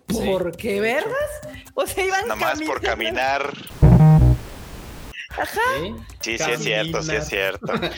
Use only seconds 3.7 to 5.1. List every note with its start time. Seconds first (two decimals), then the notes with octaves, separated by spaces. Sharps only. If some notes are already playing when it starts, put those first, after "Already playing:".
3.82 B1 D#3
3.86 B2
3.91 F3
4.00 D#3
4.18 B1 B2